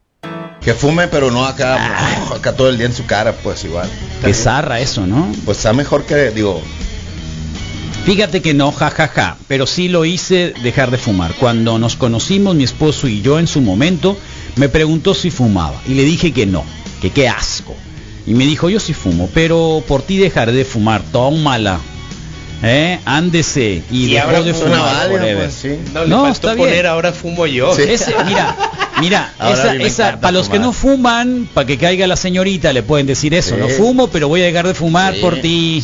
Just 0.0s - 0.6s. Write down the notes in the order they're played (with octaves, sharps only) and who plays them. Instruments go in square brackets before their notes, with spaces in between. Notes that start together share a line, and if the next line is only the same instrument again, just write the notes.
[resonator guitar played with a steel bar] F#2 E3 A3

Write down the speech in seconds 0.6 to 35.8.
Que fume, pero no acá, acá todo el día en su cara, pues igual. Que zarra eso, ¿no? Pues está mejor que, digo, Fíjate que no, jajaja, pero sí lo hice dejar de fumar. Cuando nos conocimos, mi esposo y yo en su momento, me preguntó si fumaba y le dije que no, que qué asco. Y me dijo, yo sí fumo, pero por ti dejaré de fumar, tómala. ¿Eh? Ándese. Y, Y ahora de fuma fumar forever. pues, sí. No, le No, faltó está poner bien. ahora fumo yo. Ese- mira, mira, esa, para los que no fuman, para que caiga la señorita, le pueden decir eso. Sí. No fumo, pero voy a dejar de fumar por ti.